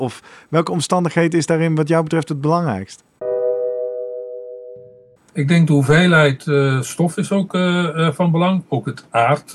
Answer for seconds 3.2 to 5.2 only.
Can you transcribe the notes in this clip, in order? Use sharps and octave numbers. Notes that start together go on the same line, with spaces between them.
G4 B4 D#5